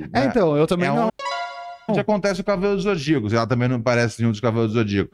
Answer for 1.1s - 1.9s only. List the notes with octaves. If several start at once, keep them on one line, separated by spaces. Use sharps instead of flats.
C#5
B5
F5